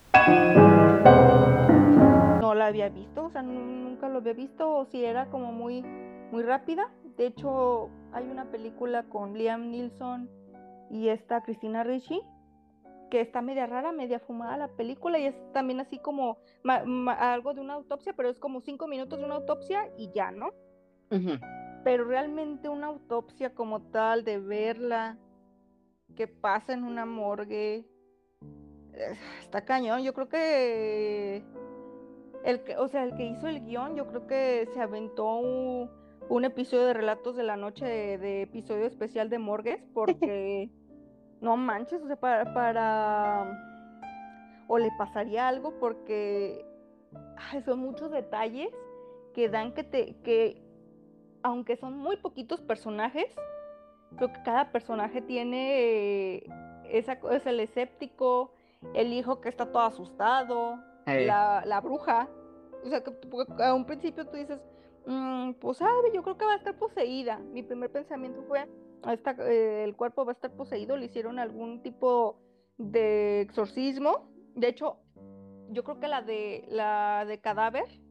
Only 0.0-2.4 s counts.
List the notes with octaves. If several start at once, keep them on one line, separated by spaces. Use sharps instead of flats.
F#5 B5 C#6 G#6 D#7 E7
F3 D#4
G#2 E3 G3 G#3
E1 C3 B4 C5 F#5
G2 D3
F2 G#2 C#4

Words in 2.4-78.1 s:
No la había visto, o sea, nunca lo había visto, o si era como muy, muy rápida. De hecho, hay una película con Liam Neeson y esta Cristina Ricci, que está media rara, media fumada la película, y es también así como algo de una autopsia, pero es como cinco minutos de una autopsia y ya, ¿no? Pero realmente una autopsia como tal, de verla, que pasa en una morgue, eh, está cañón. Yo creo que el que, o sea, el que hizo el guion, yo creo que se aventó un, episodio de Relatos de la Noche de, episodio especial de morgues, porque no manches, o sea, para, para o le pasaría algo porque son muchos detalles que dan que te que aunque son muy poquitos personajes, creo que cada personaje tiene esa, es el escéptico, el hijo que está todo asustado, la, bruja. O sea, que a un principio tú dices, mm, pues sabe, yo creo que va a estar poseída. Mi primer pensamiento fue, eh, el cuerpo va a estar poseído, le hicieron algún tipo de exorcismo. De hecho, yo creo que la de la de cadáver,